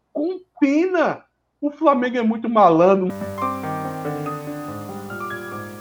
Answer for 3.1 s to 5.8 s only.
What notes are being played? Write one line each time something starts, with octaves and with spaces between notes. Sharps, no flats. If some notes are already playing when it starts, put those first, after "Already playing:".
Already playing: G2
G2
C6
C4 D6
D#3
C4
D3
D4 D#6
D4
G#2
G3
A#2 F6
D6
A#2 G#6
G#2 D6